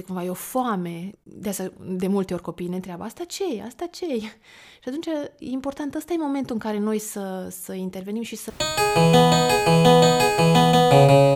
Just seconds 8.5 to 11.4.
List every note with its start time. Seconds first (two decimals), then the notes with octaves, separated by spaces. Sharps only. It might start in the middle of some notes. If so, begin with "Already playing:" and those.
8.60 D#4
8.78 G#4
8.96 E3
9.14 B3
9.32 D#4
9.50 G#4
9.66 E3
9.85 B3
10.02 D#4
10.20 G#4
10.38 E3
10.55 B3
10.73 B3
10.91 C#3
11.09 C#3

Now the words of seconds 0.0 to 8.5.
cumva e o foame. De, asta, de multe ori copiii ne întreabă, asta ce e, asta ce e? Și atunci e important, ăsta e momentul în care noi să, să intervenim și să